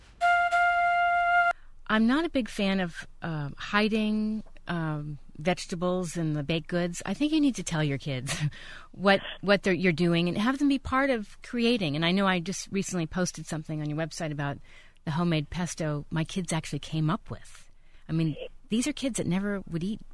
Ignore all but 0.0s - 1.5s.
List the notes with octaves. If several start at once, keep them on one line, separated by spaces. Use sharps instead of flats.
F5
F5